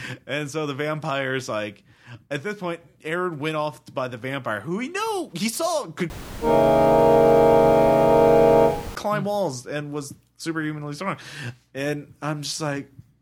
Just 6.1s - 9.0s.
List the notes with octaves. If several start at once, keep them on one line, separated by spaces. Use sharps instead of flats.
C#3 E3 A#3 D#4 A#4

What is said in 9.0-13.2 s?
climb walls and was superhumanly strong. And I'm just like,